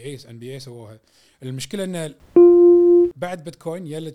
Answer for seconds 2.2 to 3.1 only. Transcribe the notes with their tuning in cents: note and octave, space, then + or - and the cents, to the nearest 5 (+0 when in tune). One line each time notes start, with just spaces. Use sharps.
F4 +0